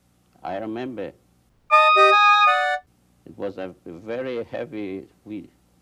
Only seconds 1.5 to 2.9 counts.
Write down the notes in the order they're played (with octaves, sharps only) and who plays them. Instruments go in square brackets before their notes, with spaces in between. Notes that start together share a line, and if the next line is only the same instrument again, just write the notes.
[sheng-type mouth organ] D#5 A5 [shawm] D#6
[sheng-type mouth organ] G4 D#5
G#5
D5 F#5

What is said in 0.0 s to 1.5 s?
I remember